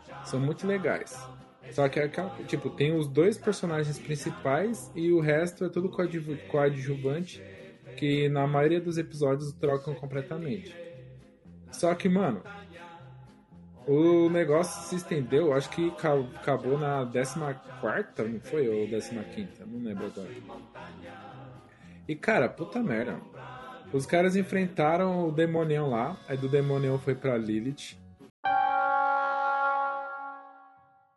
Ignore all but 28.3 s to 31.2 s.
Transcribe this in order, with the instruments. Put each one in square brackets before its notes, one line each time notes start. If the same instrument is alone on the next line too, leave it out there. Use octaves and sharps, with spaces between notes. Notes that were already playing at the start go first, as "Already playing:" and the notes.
[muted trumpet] C#4 [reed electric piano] G5